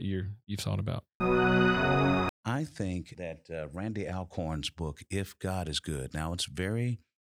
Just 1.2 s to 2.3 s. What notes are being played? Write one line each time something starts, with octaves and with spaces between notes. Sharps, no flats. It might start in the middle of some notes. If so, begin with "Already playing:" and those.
Already playing: B2 F#3 D#6
F#6
F#2 C#3 F#3 D#6